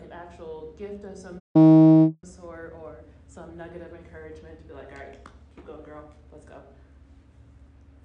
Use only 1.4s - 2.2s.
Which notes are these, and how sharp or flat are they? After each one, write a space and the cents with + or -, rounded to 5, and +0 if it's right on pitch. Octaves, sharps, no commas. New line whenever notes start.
D#3 +35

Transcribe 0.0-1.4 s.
an actual gift of some